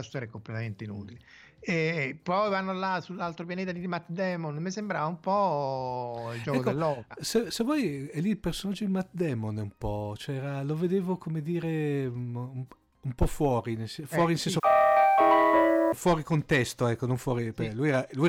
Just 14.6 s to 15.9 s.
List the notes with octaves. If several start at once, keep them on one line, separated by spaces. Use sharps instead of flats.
D#5 E5 G5 D6 D#6
G5
E4 G#4 D#5 E5 C#6
B5 B6
E4 C#5 D5 E5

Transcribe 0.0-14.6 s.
storia è completamente inutile. E poi vanno là sull'altro pianeta di Matt Damon. Mi sembrava un po' il gioco ecco, dell'oca. Se, se vuoi, è lì il personaggio di Matt Damon un po', cioè lo vedevo come dire un, un po' fuori, nel, fuori eh, in senso